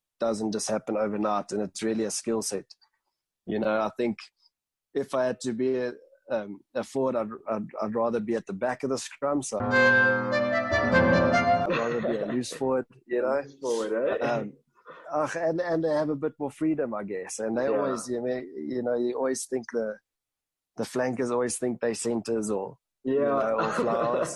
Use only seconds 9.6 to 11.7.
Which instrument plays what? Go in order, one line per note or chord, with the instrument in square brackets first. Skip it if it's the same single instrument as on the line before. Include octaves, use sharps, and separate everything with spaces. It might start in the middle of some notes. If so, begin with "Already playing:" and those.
Already playing: [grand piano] G#2 B2
[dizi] C5
D5
E5
[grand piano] G#2 [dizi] D5
[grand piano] B2
[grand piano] F2 A2 [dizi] C5
[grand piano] F2
[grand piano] G#2 [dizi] D5
[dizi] F5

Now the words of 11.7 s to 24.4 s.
I'd rather be a loose forward, you know. Forward, eh? Um, uh, and and they have a bit more freedom, I guess. And they yeah. always, you know, you know, you always think the the flankers always think they centers or yeah, you know, or flowers.